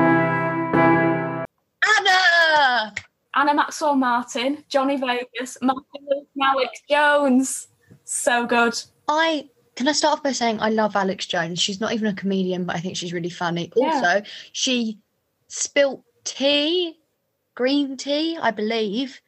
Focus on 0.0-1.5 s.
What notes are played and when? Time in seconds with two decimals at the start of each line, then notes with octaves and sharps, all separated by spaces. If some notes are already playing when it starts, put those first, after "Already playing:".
Already playing: C3 E3 E4
0.73 C3 E3 E4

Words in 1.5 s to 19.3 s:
Anna! Anna Maxwell Martin, Johnny Vegas, Martin Alex Jones. So good. I can I start off by saying I love Alex Jones. She's not even a comedian, but I think she's really funny. Yeah. Also, she spilt tea, green tea, I believe.